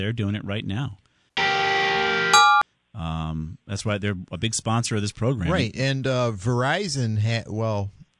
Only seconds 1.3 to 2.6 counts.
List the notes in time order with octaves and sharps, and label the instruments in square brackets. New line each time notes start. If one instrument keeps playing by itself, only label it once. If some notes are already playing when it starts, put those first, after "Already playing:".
[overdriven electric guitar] G4 A#4
[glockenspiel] G#5 D6 F6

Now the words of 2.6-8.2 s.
Um, that's why they're a big sponsor of this program. Right. And uh, Verizon, ha- well,